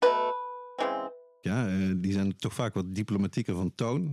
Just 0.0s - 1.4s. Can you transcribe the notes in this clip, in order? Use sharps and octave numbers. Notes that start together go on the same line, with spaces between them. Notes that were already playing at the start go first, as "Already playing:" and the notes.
B2 F#3 A3 B4
C#3 E3 G#3 C4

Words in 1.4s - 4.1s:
Ja. Eh, die zijn toch vaak wat diplomatieker van toon.